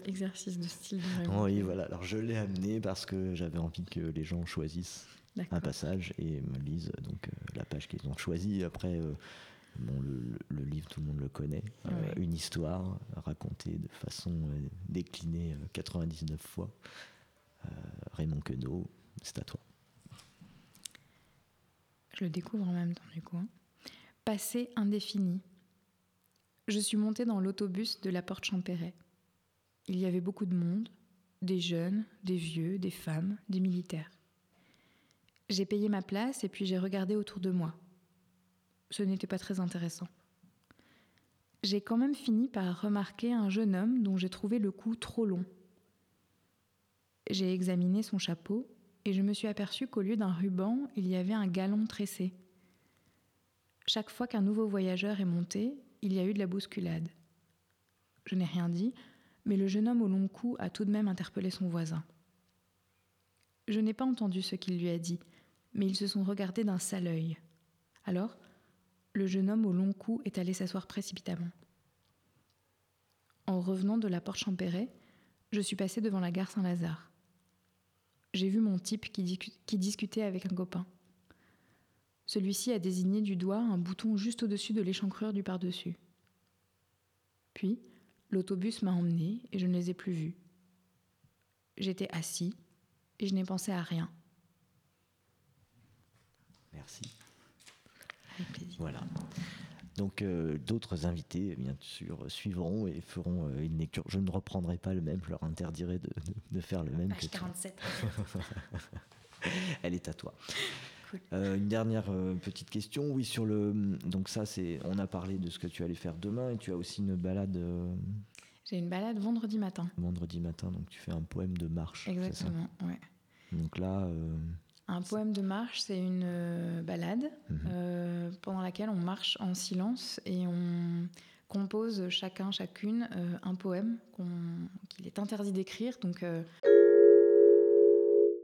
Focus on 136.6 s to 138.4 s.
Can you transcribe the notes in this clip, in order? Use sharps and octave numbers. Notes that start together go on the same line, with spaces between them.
F4 G#4 A#4 C#5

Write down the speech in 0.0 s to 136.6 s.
Exercice de style. oui, voilà. Alors je l'ai amené parce que j'avais envie que les gens choisissent un passage et me lisent donc euh, la page qu'ils ont choisie. Après, euh, bon, le, livre, tout le monde le connaît. une histoire racontée de façon déclinée 99 fois. Raymond Queneau, c'est à toi. Je le découvre en même temps, du coup. Hein. Passé indéfini. Je suis montée dans l'autobus de la porte Champéret. Il y avait beaucoup de monde, des jeunes, des vieux, des femmes, des militaires. J'ai payé ma place et puis j'ai regardé autour de moi. Ce n'était pas très intéressant. j'ai quand même fini par remarquer un jeune homme dont j'ai trouvé le cou trop long. J'ai examiné son chapeau et je me suis aperçu qu'au lieu d'un ruban, il y avait un galon tressé. Chaque fois qu'un nouveau voyageur est monté, il y a eu de la bousculade. Je n'ai rien dit, mais le jeune homme au long cou a tout de même interpellé son voisin. Je n'ai pas entendu ce qu'il lui a dit, mais ils se sont regardés d'un sale œil. Alors, le jeune homme au long cou est allé s'asseoir précipitamment. En revenant de la porte Champéret, je suis passé devant la gare Saint-Lazare. J'ai vu mon type qui, qui, discutait avec un copain. Celui-ci a désigné du doigt un bouton juste au-dessus de l'échancrure du par-dessus. Puis, l'autobus m'a emmené et je ne les ai plus vus. J'étais assis et je n'ai pensé à rien. Merci. Voilà. Donc euh, d'autres invités, bien sûr, suivront et feront euh, une lecture. Je ne reprendrai pas le même, je leur interdirai de, de, faire le même. Page 47. Elle est à toi. Euh, une dernière petite question, oui, sur le. Donc, ça, c'est. On a parlé de ce que tu allais faire demain et tu as aussi une balade. J'ai une balade vendredi matin. Vendredi matin, donc tu fais un poème de marche. Exactement, ouais. Donc là. Un poème de marche, c'est une euh, balade mhm. euh, pendant laquelle on marche en silence et on compose chacun, chacune euh, un poème qu'il est interdit d'écrire, donc